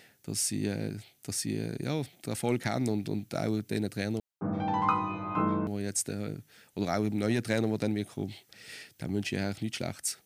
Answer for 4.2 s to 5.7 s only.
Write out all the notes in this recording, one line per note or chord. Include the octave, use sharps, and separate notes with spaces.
A1 G2 D#3
G5
A5
B5
C6
B5 D#6
G2 E3 A3 D#4 C6 E6